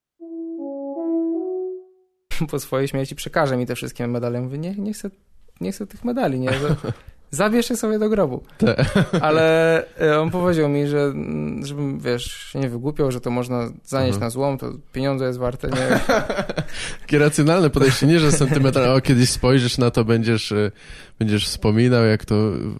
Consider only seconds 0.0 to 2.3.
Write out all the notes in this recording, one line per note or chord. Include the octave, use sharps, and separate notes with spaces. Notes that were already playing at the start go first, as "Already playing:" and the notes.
E4
C#4
E4
F#4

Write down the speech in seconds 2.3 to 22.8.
po swojej śmierci przekaże mi te wszystkie medale. Ja mówię, nie, nie chcę, nie chcę tych medali, nie? zabierz je sobie do grobu. Te. Ale e, on powiedział mi, że mm, żebym, wiesz, się nie wygłupiał, że to można zanieść mhm. na złom, to pieniądze jest warte, nie? Takie racjonalne podejście, nie, że sentymentalne, o kiedyś spojrzysz na to, będziesz, e, będziesz wspominał, jak to